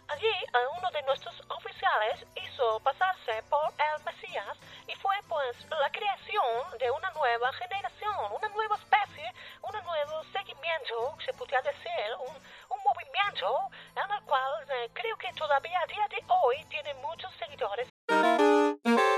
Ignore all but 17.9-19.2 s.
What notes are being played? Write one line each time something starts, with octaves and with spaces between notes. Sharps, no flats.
G3 D#4 A#4
A#3 E4 F4
D4 G#4
A#3
G4 A4 C5 C#5